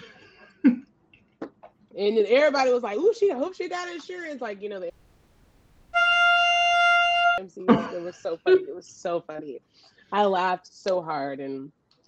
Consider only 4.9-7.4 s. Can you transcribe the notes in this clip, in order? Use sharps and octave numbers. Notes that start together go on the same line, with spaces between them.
F5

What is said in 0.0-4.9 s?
and then everybody was like, "Ooh, she I hope she got insurance." Like, you know, the